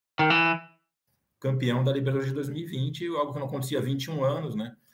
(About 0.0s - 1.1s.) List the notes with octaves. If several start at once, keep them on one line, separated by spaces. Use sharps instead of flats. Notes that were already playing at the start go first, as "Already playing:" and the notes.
D#3
E3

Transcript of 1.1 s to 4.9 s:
campeão da Libertadores de 2020, algo que não acontecia há 21 anos, né?